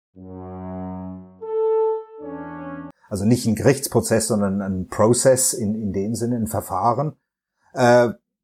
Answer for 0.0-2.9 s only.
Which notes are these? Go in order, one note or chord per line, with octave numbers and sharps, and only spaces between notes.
F#2
A4
E2 C#4 D4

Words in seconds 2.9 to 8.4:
also nicht ein Gerichtsprozess, sondern ein Prozess in, in dem Sinne, ein Verfahren, äh,